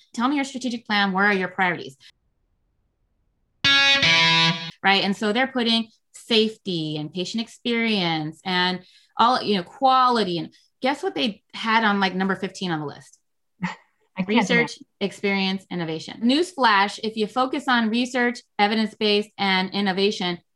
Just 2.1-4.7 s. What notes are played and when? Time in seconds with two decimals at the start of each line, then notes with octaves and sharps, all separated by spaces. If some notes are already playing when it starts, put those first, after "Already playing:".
3.65 C#4
4.03 E3 E4